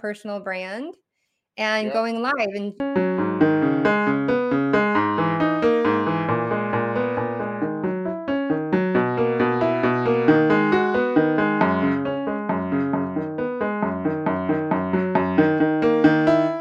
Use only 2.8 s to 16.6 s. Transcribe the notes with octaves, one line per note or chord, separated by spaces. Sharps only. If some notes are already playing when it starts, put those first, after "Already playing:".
Already playing: C#4
F#3
G#2
D#3
C#3
G#3
C#3
B3
C#3
G#3
G#2
E3
D#4
A#3
G#2
E3
A#2
G#3
A#2
B3
A#2
G#3
D#3
F#3
E4
C#4
D#3
F#3
B2
A#3
B2
E4
B2
A#3
D#3
G#3
F#4
B3
D#3
G#3
F#2
C#3
C#4
G#3
F#2
C#3
F#2
D#3
B3
G#3
F#2
D#3
F#2
D#3
F#2
F#3
F#2
D#3
D#3
A#3
D#3
E4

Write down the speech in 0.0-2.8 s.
personal brand and yep. going live and,